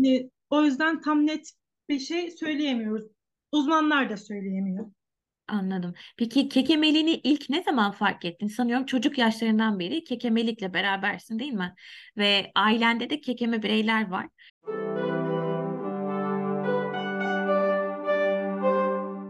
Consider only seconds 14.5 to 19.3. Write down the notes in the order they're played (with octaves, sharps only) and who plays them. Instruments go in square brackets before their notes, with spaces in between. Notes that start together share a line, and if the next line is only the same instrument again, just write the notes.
[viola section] E3 G3 C4 A4
B4
B4
D3 G3 D4 G4
A4
B4
G3 D4 F#5
F#5
D5
G3 D4 D5
C5